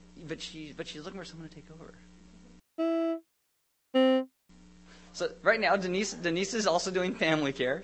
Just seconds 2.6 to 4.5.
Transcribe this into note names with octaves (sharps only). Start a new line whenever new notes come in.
E4
C4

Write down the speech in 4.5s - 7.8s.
So right now, Denise, Denise is also doing family care.